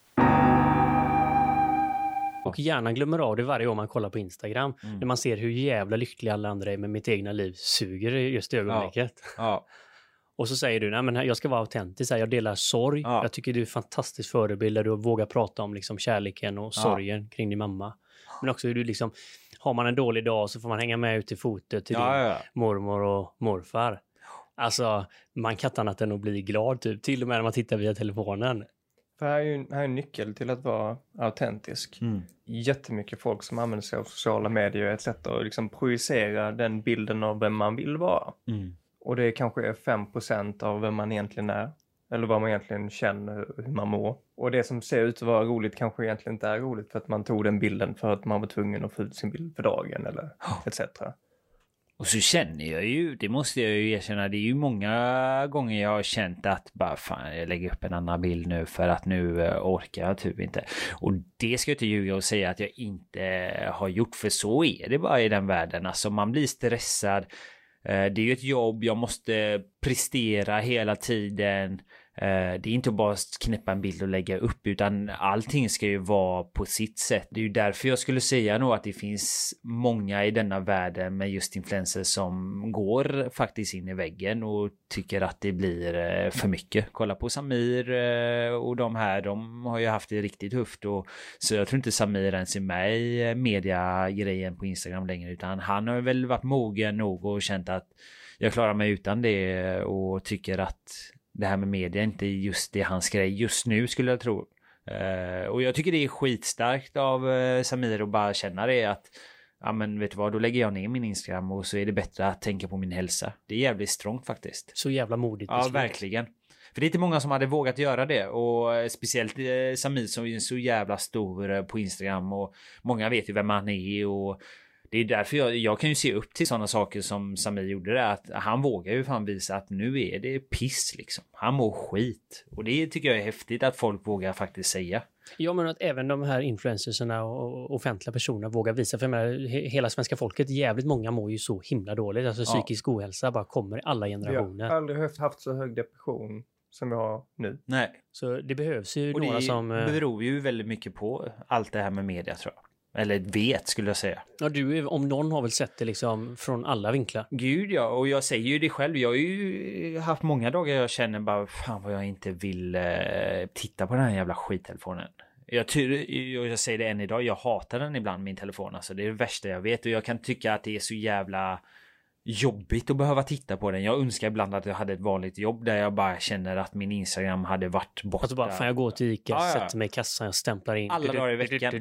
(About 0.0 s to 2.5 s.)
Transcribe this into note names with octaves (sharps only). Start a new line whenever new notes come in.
G1 D2 B2 D#4 G5 A#5